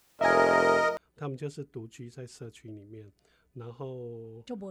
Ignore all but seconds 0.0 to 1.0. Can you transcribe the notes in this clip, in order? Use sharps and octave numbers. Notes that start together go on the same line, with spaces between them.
F1 A#4 D#5 E5 G#5